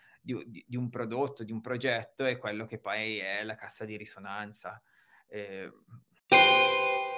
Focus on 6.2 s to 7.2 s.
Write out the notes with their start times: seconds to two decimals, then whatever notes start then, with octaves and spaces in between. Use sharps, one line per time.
6.32 G4 B4 C5 G5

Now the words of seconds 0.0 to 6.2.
Di, di, un prodotto, di un progetto e quello che poi è la cassa di risonanza. Eh,